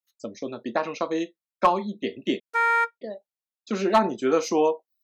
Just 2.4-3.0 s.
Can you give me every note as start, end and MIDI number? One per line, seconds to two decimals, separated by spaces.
2.54 2.84 70